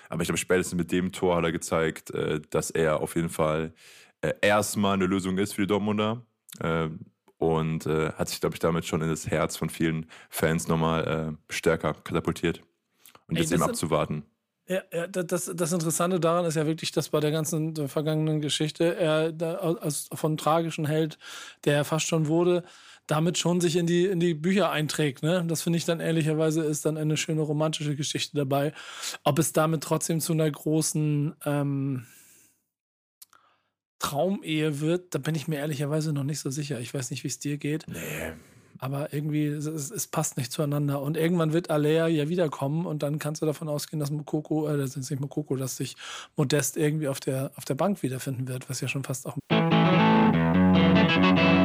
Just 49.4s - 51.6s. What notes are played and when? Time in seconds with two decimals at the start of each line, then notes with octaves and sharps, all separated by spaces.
49.51 E3 A3
49.72 E3 A3
49.85 F#3
49.93 E3
49.99 A3
50.13 E2
50.34 E2
50.54 F#2
50.75 E3
50.95 E3 A3
51.09 E3 E4
51.16 F#2
51.23 F#3 F#4
51.37 F#2 E3 E4